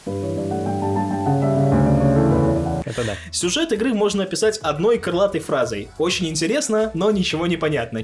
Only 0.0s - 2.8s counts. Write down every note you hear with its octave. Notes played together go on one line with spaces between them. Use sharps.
G2 B4
E3 C#5
G2 D5
A3 F#5
G2 G5
G2 A5
G2 A5
G2 G5
C#3 F#5
G3 E5
C#3
D2
C#3 D5
C#3 C#5
E3 A4
E2 B4
E3 C#5
D5
E3 F#5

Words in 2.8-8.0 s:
Это да. Сюжет игры можно описать одной крылатой фразой. Очень интересно, но ничего не понятно.